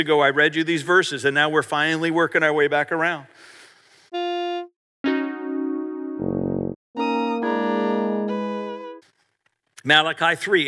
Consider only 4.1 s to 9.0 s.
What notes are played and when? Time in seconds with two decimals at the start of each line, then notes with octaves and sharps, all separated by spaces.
4.13 F4
5.04 C#4 D#4 F#4
6.19 F#1
6.97 A#3 C#4 D#4 A#4 A#5 D#6
7.43 G#3 D4 E4 G#4 A#5 G#6
8.28 B4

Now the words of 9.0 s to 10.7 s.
Malachi 3